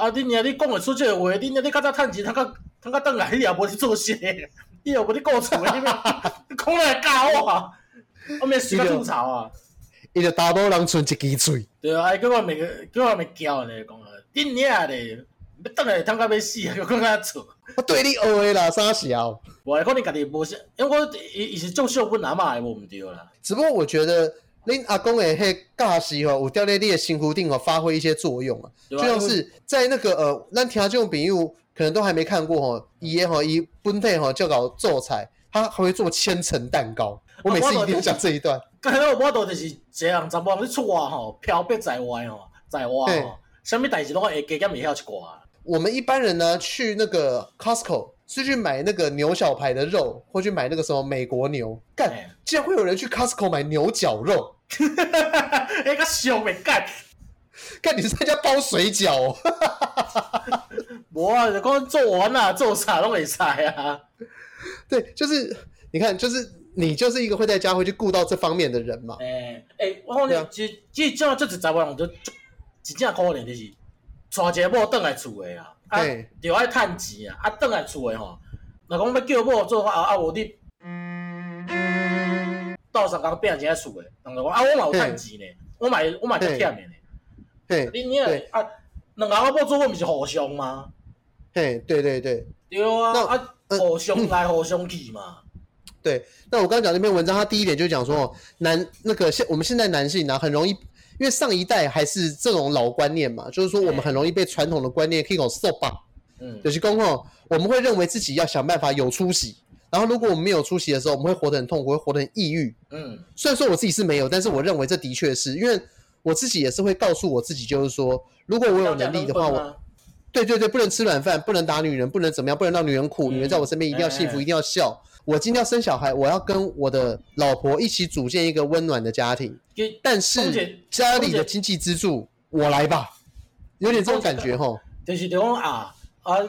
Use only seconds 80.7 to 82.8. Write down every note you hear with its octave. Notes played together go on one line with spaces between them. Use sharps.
F3
F#3 F4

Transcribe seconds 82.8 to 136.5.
斗相共变成一个厝的，人就讲啊，我嘛有趁钱呢，我嘛我嘛较忝的呢，嘿，你你啊，两个阿某做我毋是互相吗？嘿，对对对，对啊，啊，互相来互相去嘛。对，那我刚刚讲那篇文章，他第一点就讲说，男那个现我们现在男性呢，很容易，因为上一代还是这种老观念嘛，就是说我们很容易被传统的观念可以搞受绑。嗯，有些公吼，我们会认为自己要想办法有出息，然后如果我们没有出息的时候，我们会活得很痛苦，会活得很抑郁。嗯，虽然说我自己是没有，但是我认为这的确是因为我自己也是会告诉我自己，就是说，如果我有能力的话，我，对对对，不能吃软饭，不能打女人，不能怎么样，不能让女人苦，女人在我身边一定要幸福，一定要笑。我今天要生小孩，我要跟我的老婆一起组建一个温暖的家庭，但是家里的经济支柱我来吧，有点这种感觉吼，就是讲啊。啊！